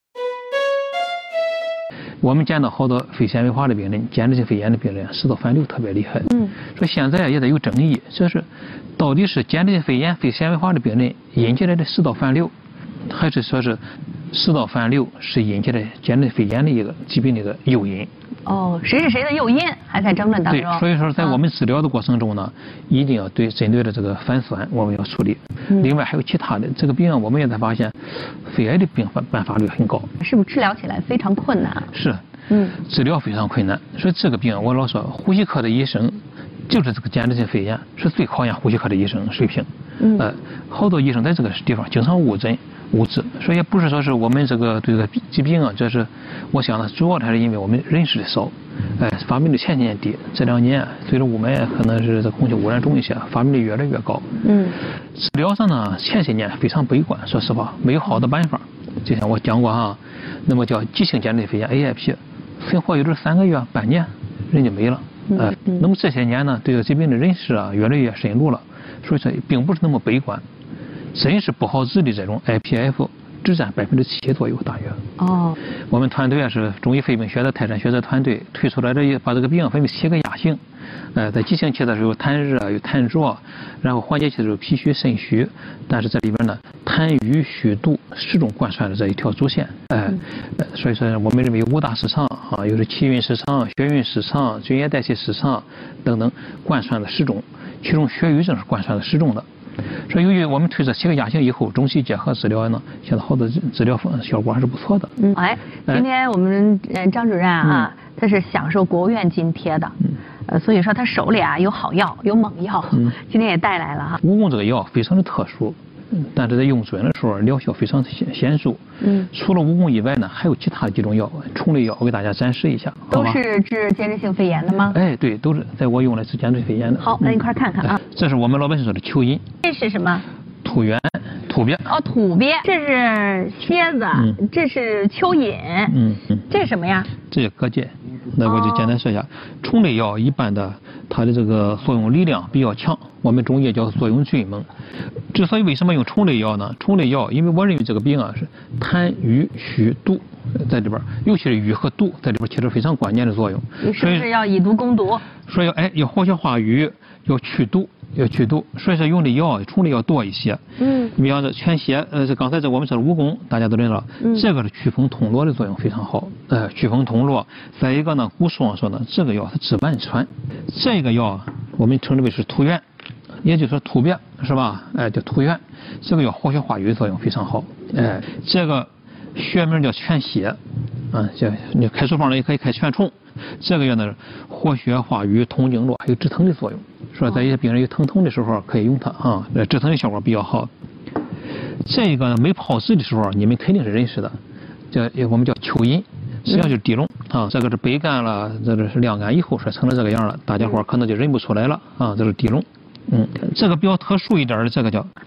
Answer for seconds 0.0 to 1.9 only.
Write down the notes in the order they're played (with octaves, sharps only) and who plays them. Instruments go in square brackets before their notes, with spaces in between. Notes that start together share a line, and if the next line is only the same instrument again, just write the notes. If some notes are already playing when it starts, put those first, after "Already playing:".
[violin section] B4
C#5
F5
E5